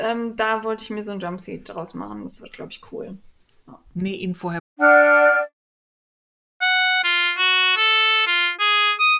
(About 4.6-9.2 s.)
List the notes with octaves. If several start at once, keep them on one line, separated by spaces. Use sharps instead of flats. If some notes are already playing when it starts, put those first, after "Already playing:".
D4 D5 F#5 F6
F#5
F4
F#4
A4
F4
G#4
D#6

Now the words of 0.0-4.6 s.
ähm, da wollte ich mir so ein Jumpsuit draus machen. Das wird, glaube ich, cool. näh ihn vorher